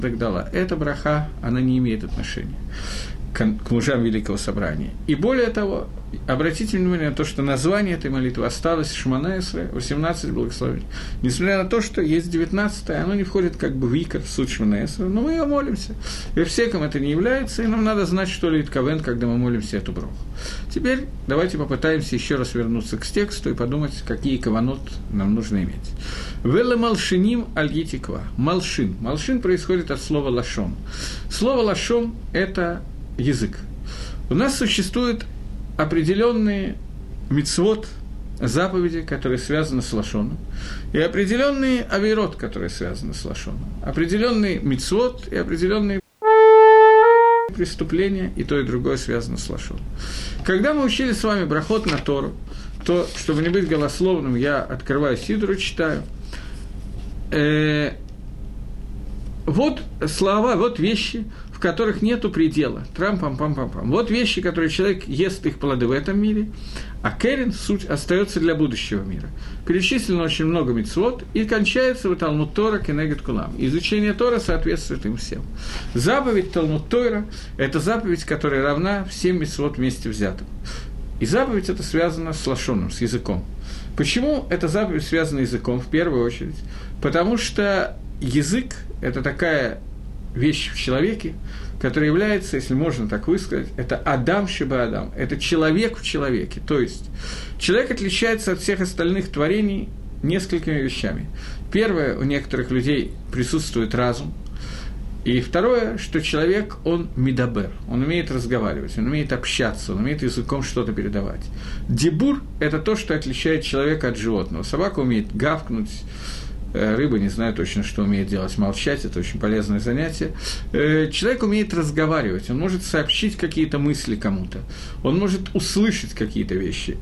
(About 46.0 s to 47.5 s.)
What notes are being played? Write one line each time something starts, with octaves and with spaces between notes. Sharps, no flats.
A4
A#4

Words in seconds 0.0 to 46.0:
так далее. Эта браха, она не имеет отношения к мужам Великого Собрания. И более того, обратите внимание на то, что название этой молитвы осталось Шмана 18 благословений. Несмотря на то, что есть 19 оно не входит как бы в икор, в суть Шмана но мы ее молимся. И всеком это не является, и нам надо знать, что ли Кавен, когда мы молимся эту броху. Теперь давайте попытаемся еще раз вернуться к тексту и подумать, какие каванот нам нужно иметь. Велла малшиним альгитиква. Малшин. Малшин происходит от слова лашон. Слово лашон– это язык. У нас существуют определенные мицвод, заповеди, которые связаны с лошоном, и определенные авирот, которые связаны с лошоном. Определенный мицвод и определенные